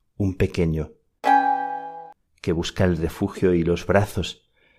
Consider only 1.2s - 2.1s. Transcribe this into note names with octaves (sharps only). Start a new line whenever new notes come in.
E3 C#4 G5